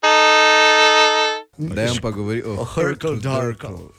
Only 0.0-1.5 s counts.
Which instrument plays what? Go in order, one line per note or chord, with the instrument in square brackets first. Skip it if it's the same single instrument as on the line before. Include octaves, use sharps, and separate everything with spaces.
[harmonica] D#4 A4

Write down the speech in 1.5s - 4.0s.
Dejan pa govori o Hrkl, drkl. drkl.